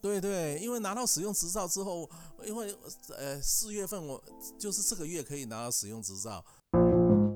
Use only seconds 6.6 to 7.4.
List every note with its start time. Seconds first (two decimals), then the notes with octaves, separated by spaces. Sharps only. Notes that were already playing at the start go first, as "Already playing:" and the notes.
6.74 A#1
6.92 A#1
7.09 G#2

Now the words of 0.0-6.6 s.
对对，因为拿到使用执照之后，因为呃四月份我就是这个月可以拿到使用执照，